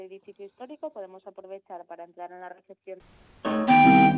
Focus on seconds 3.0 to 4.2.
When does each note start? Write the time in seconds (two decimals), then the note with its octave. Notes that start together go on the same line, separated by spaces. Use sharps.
3.45 A3 D#4 C#5
3.68 D#3 B3 G5
3.83 C2